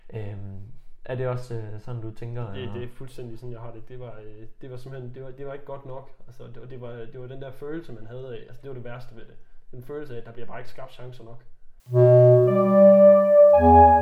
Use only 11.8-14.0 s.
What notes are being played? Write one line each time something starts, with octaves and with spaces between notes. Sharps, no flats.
B2
G3 D5
E2 G#5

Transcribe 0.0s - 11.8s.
Øhm, er det også øh, sådan, du tænker? Det, det er fuldstændig sådan, jeg har det. Det var, øh, det var simpelthen, det var, det var ikke godt nok. Altså, det, var, det, var, det var den der følelse, man havde af, altså det var det værste ved det. Den følelse af, at der bliver bare ikke skabt chancer nok.